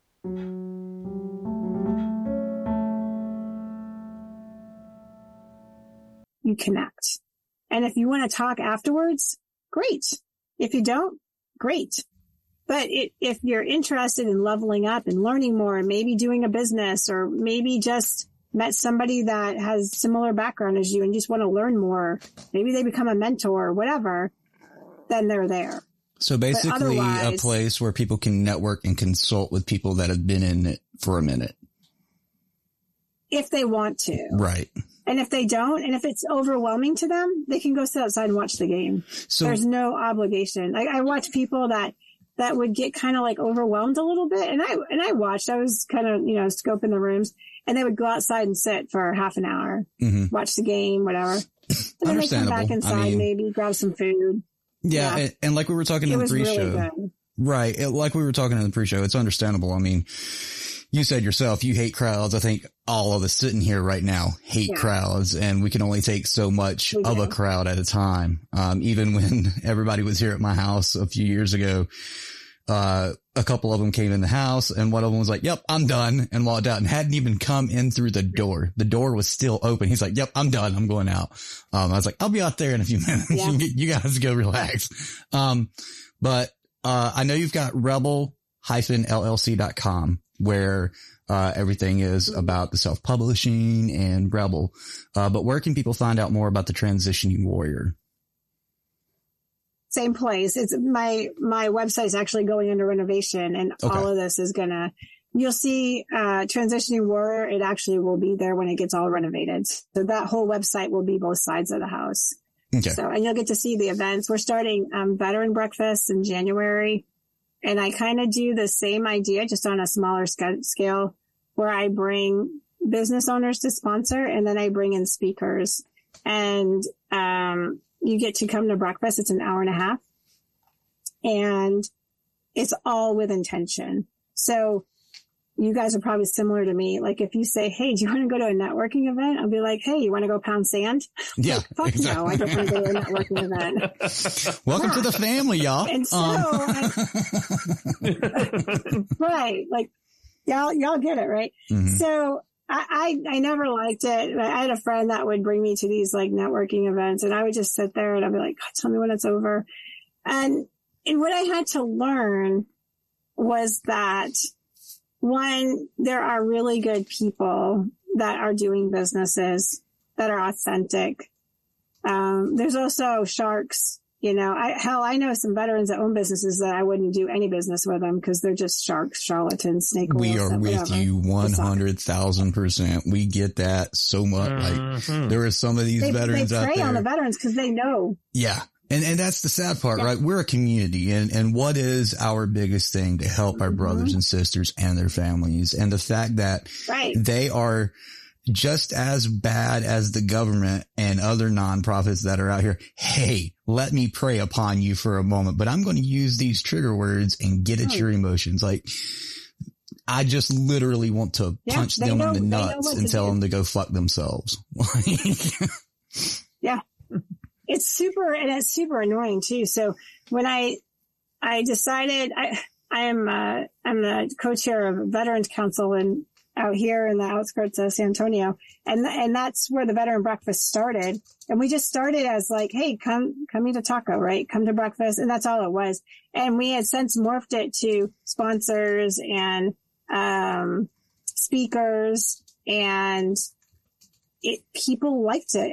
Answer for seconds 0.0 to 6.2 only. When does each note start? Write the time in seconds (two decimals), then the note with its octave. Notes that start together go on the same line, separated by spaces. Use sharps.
0.24 F#3
1.05 G3
1.45 A3
1.63 F#3
1.74 G3
1.86 A3
2.25 C#4
2.66 A3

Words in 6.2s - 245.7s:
you connect. And if you want to talk afterwards, great. If you don't, great. But it, if you're interested in leveling up and learning more and maybe doing a business or maybe just met somebody that has similar background as you and just want to learn more, maybe they become a mentor or whatever, then they're there. So basically a place where people can network and consult with people that have been in it for a minute. If they want to. Right. And if they don't, and if it's overwhelming to them, they can go sit outside and watch the game. So There's no obligation. Like I watch people that, that would get kind of like overwhelmed a little bit. And I, and I watched, I was kind of, you know, scoping the rooms and they would go outside and sit for half an hour, mhm. watch the game, whatever. And then they come back Understandable. I inside, mean- maybe grab some food. Yeah, Yeah. And, and like we were talking It in the pre-show, good. right? It, like we were talking in the pre-show, it's understandable. I mean, you said yourself, you hate crowds. I think all of us sitting here right now hate Yeah. crowds and we can only take so much We of a crowd at a time. Um, even when everybody was here at my house a few years ago, uh, a couple of them came in the house and one of them was like, yep, I'm done and walked out and hadn't even come in through the door. The door was still open. He's like, yep, I'm done. I'm going out. Um, I was like, I'll be out there in a few minutes. Yeah. you guys go relax. Um, but, uh, I know you've got rebel-llc.com where, uh, everything is about the self-publishing and Rebel. Uh, but where can people find out more about the transitioning warrior? Same place. It's my, my website's actually going under renovation and Okay. all of this is gonna, you'll see uh, transitioning warrior. It actually will be there when it gets all renovated. So that whole website will be both sides of the house. Okay. So, and you'll get to see the events. We're starting um, veteran breakfast in January, and I kind of do the same idea, just on a smaller sca- scale, where I bring business owners to sponsor, and then I bring in speakers, and um, you get to come to breakfast. It's an hour and a half, and it's all with intention. So you guys are probably similar to me. Like if you say, Hey, do you want to go to a networking event? I'll be like, Hey, you want to go pound sand? Yeah. Fuck exactly. no, I don't want to go to a networking event. Welcome to the family, y'all. And so, Um, right. Like y'all, y'all get it, right? mhm. So I, I, I never liked it. I had a friend that would bring me to these like networking events and I would just sit there and I'd be like, God, tell me when it's over. And, and what I had to learn was that one, there are really good people that are doing businesses that are authentic. Um, there's also sharks, you know, I, hell, I know some veterans that own businesses that I wouldn't do any business with them because they're just sharks, charlatans, snake we oils, are and with whatever. you one It's not- hundred thousand percent. We get that so much. Like Mhm. there are some of these They, they veterans out prey on the veterans because they know. Yeah. And, and that's the sad part, Yeah. right? We're a community and, and what is our biggest thing to help our Mhm. brothers and sisters and their families? And the fact that Right. they are just as bad as the government and other nonprofits that are out here. Hey, let me prey upon you for a moment, but I'm going to use these trigger words and get at Right. your emotions. Like, I just literally want to Yeah, punch them know- in the nuts and tell do. them to go fuck themselves. Yeah. It's super, and it's super annoying too. So when I, I decided I, I am, uh, I'm the co-chair of Veterans Council and out here in the outskirts of San Antonio. And, and that's where the veteran breakfast started. And we just started as like, Hey, come, come eat a taco, right? Come to breakfast. And that's all it was. And we had since morphed it to sponsors and, um, speakers and it, people liked it.